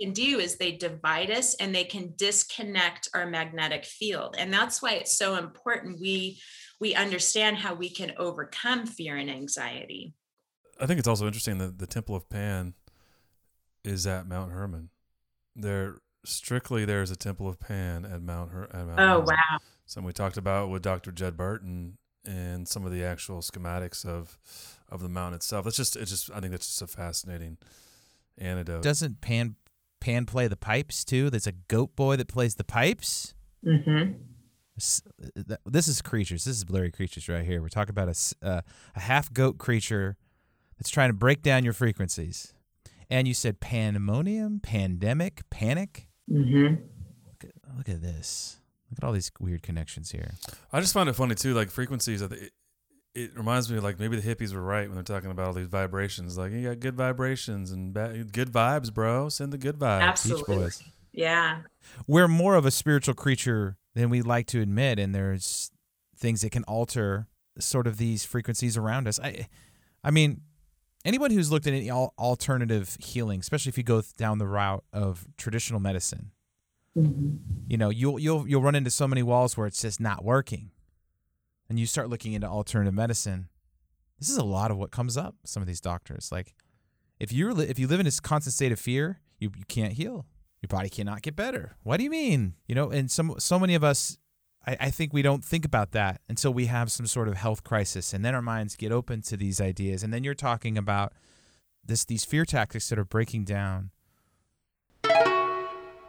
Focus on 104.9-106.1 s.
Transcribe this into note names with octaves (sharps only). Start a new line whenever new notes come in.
A4
E5
G#5
A#4
F#4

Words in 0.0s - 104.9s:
can do is they divide us and they can disconnect our magnetic field. And that's why it's so important we we understand how we can overcome fear and anxiety. I think it's also interesting that the Temple of Pan is at Mount Hermon. There strictly there's a Temple of Pan at Mount, Her- at Mount Oh Hermon. wow. Some we talked about with Dr. Judd Burton and some of the actual schematics of of the mountain itself. It's just it's just I think that's just a fascinating anecdote. Doesn't Pan Pan play the pipes too? There's a goat boy that plays the pipes. Mm-hmm. This is creatures. This is blurry creatures right here. We're talking about a, uh, a half goat creature that's trying to break down your frequencies. And you said pandemonium, pandemic, panic. Mm-hmm. Look, at, look at this. Look at all these weird connections here. I just find it funny too. Like frequencies, it, it reminds me like maybe the hippies were right when they're talking about all these vibrations. Like you got good vibrations and bad, good vibes, bro. Send the good vibes. Absolutely. Yeah. We're more of a spiritual creature than we like to admit, and there's things that can alter sort of these frequencies around us. I, I mean, anyone who's looked at any alternative healing, especially if you go down the route of traditional medicine, mm-hmm. you know, you'll you'll you'll run into so many walls where it's just not working, and you start looking into alternative medicine. This is a lot of what comes up. Some of these doctors, like, if you if you live in this constant state of fear, you you can't heal your body cannot get better. What do you mean? You know, and some so many of us I, I, think we don't think about that until we have some sort of health crisis and then our minds get open to these ideas. And then you're talking about this these fear tactics that are breaking down